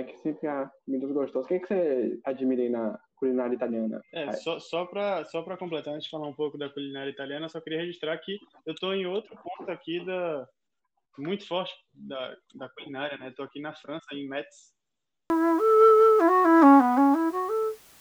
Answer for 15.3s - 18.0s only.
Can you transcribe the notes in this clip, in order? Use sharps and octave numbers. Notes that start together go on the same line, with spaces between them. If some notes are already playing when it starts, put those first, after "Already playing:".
Already playing: E4
A4
E4
F#4
E4
C#4
B3
C#4
E4
F#4
A4